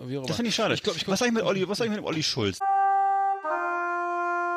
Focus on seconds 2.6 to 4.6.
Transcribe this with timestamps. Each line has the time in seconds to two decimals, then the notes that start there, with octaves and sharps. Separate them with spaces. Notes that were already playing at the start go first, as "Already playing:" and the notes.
Already playing: G4
3.44 D#4
3.50 F4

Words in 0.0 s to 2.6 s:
Das finde ich schade. Ich glaub, ich glaub, was sag ich mit Olli, was sag ich mit Olli Schulz?